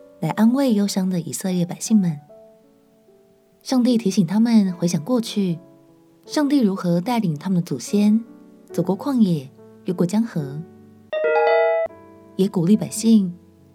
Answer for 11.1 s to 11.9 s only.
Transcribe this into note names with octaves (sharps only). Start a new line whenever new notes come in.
D#5
A#4
G#5
E5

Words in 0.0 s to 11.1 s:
来安慰忧伤的以色列百姓们。上帝提醒他们回想过去，上帝如何带领他们的祖先走过旷野，越过江河。